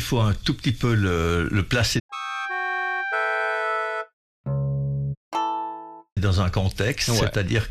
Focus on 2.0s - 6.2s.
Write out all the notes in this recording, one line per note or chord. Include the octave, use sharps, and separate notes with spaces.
G5 C#6 D#6 E6
F#4
A4 B4 E5
C#2
E3 A4